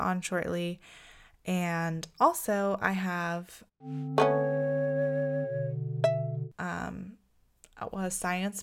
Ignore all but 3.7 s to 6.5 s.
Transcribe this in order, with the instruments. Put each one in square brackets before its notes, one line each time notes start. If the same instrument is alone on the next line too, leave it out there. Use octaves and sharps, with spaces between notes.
[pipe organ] D3 C4
[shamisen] A3 B3 C#4 [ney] C#5
[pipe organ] B2 D3
[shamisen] E5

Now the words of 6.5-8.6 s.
um, a science